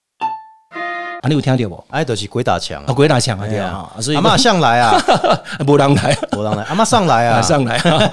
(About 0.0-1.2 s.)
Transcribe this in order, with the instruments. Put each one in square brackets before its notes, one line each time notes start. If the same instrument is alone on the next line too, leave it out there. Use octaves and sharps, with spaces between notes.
[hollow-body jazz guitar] A5
[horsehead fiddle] F4 D#5